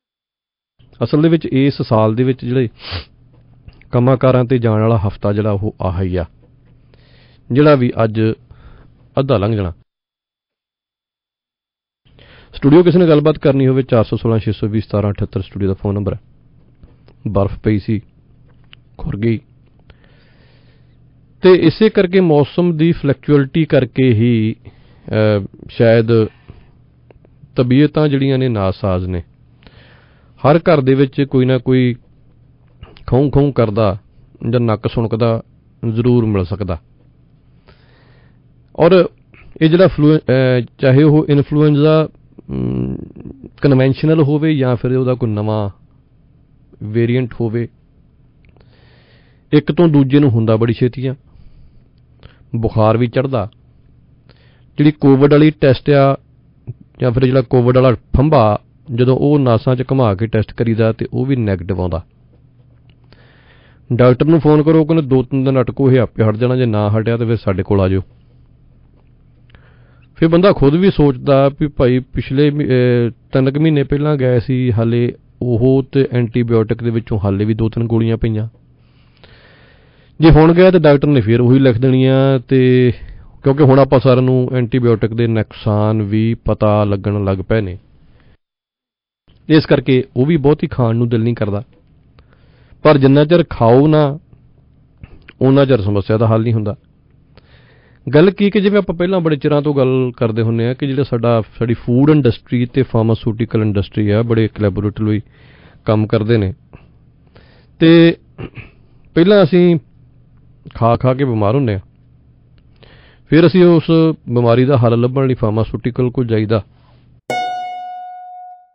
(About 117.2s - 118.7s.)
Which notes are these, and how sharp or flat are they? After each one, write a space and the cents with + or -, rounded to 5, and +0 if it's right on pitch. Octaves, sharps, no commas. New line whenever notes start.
F#5 -30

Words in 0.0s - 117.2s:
ਅਸਲ ਦੇ ਵਿੱਚ ਇਸ ਸਾਲ ਦੇ ਵਿੱਚ ਜਿਹੜੇ ਕੰਮਾਂਕਾਰਾਂ ਤੇ ਜਾਣ ਵਾਲਾ ਹਫਤਾ ਜਿਹੜਾ, ਉਹ ਆਹ ਹੀ ਆ, ਜਿਹੜਾ ਵੀ ਅੱਜ ਅੱਧਾ ਲੰਘ ਜਾਣਾ। ਸਟੂਡੀਓ ਕਿਸੇ ਨੇ ਗੱਲਬਾਤ ਕਰਨੀ ਹੋਵੇ 416 620 1778 ਸਟੂਡੀਓ ਦਾ ਫੋਨ ਨੰਬਰ ਹੈ। ਬਰਫ਼ ਪਈ ਸੀ, ਖੁਰ ਗਈ। ਤੇ ਇਸੇ ਕਰਕੇ ਮੌਸਮ ਦੀ ਫਲੈਕਚੁਅਲਿਟੀ ਕਰਕੇ ਹੀ ਸ਼ਾਇਦ ਤਬੀਅਤਾਂ ਜਿਹੜੀਆਂ ਨੇ ਨਾਸਾਜ਼ ਨੇ। ਹਰ ਘਰ ਦੇ ਵਿੱਚ ਕੋਈ ਨਾ ਕੋਈ ਖੌਂ ਖੌਂ ਕਰਦਾ ਜਾਂ ਨੱਕ ਸੁਣਕਦਾ ਜ਼ਰੂਰ ਮਿਲ ਸਕਦਾ। ਔਰ ਇਹ ਜਿਹੜਾ ਚਾਹੇ ਉਹ ਇਨਫਲੂਐਂਜ਼ਾ ਕਨਵੈਨਸ਼ਨਲ ਹੋਵੇ ਜਾਂ ਫਿਰ ਉਹਦਾ ਕੋਈ ਨਵਾਂ ਵੇਰੀਐਂਟ ਹੋਵੇ, ਇੱਕ ਤੋਂ ਦੂਜੇ ਨੂੰ ਹੁੰਦਾ ਬੜੀ ਛੇਤੀ ਆ। ਬੁਖਾਰ ਵੀ ਚੜਦਾ ਜਿਹੜੀ ਕੋਵਿਡ ਵਾਲੀ ਟੈਸਟ ਆ, ਜਾਂ ਫਿਰ ਜਿਹੜਾ ਕੋਵਿਡ ਵਾਲਾ ਫੰਬਾ, ਜਦੋਂ ਉਹ ਨਾਸਾਂ 'ਚ ਘੁਮਾ ਕੇ ਟੈਸਟ ਕਰੀਦਾ ਤੇ ਉਹ ਵੀ 네ਗੇਟਿਵ ਆਉਂਦਾ। ਡਾਕਟਰ ਨੂੰ ਫੋਨ ਕਰੋ ਕਹਿੰਦੇ ਦੋ ਤਿੰਨ ਦਿਨ ਅਟਕੋ ਇਹ ਆਪੇ ਹਟ ਜਾਣਾ, ਜੇ ਨਾ ਹਟਿਆ ਤੇ ਫਿਰ ਸਾਡੇ ਕੋਲ ਆ ਜਾਓ ਫਿਰ ਬੰਦਾ ਖੁਦ ਵੀ ਸੋਚਦਾ ਵੀ ਭਾਈ ਪਿਛਲੇ ਤਿੰਨ ਕੁ ਮਹੀਨੇ ਪਹਿਲਾਂ ਗਏ ਸੀ, ਹਾਲੇ ਉਹ ਤੇ ਐਂਟੀਬਾਇਓਟਿਕ ਦੇ ਵਿੱਚੋਂ ਹਾਲੇ ਵੀ ਦੋ ਤਿੰਨ ਗੋਲੀਆਂ ਪਈਆਂ। ਜੇ ਹੁਣ ਗਿਆ ਤੇ ਡਾਕਟਰ ਨੇ ਫਿਰ ਉਹੀ ਲਿਖ ਦੇਣੀਆਂ ਤੇ ਕਿਉਂਕਿ ਹੁਣ ਆਪਾਂ ਸਾਰਿਆਂ ਨੂੰ ਐਂਟੀਬਾਇਓਟਿਕ ਦੇ ਨੁਕਸਾਨ ਵੀ ਪਤਾ ਲੱਗਣ ਲੱਗ ਪਏ ਨੇ। ਇਸ ਕਰਕੇ ਉਹ ਵੀ ਬਹੁਤੀ ਖਾਣ ਨੂੰ ਦਿਲ ਨਹੀਂ ਕਰਦਾ। ਪਰ ਜਿੰਨਾ ਚਿਰ ਖਾਓ ਨਾ ਉਹਨਾਂ ਚਿਰ ਸਮੱਸਿਆ ਦਾ ਹੱਲ ਨਹੀਂ ਹੁੰਦਾ। ਗੱਲ ਕੀ ਕਿ ਜਿਵੇਂ ਆਪਾਂ ਪਹਿਲਾਂ ਬੜੇ ਚਿਰਾਂ ਤੋਂ ਗੱਲ ਕਰਦੇ ਹੁੰਨੇ ਆ ਕਿ ਜਿਹੜਾ ਸਾਡਾ, ਸਾਡੀ ਫੂਡ ਇੰਡਸਟਰੀ ਤੇ ਫਾਰਮਾਸਿਊਟੀਕਲ ਇੰਡਸਟਰੀ ਆ, ਬੜੇ ਕੋਲੈਬੋਰੇਟਿਵਲੀ ਕੰਮ ਕਰਦੇ ਨੇ। ਤੇ ਪਹਿਲਾਂ ਅਸੀਂ ਖਾ ਖਾ ਕੇ ਬਿਮਾਰ ਹੁੰਨੇ ਆ। ਫਿਰ ਅਸੀਂ ਉਸ ਬਿਮਾਰੀ ਦਾ ਹੱਲ ਲੱਭਣ ਲਈ ਫਾਰਮਾਸਿਊਟੀਕਲ ਕੋਲ ਜਾਈਦਾ।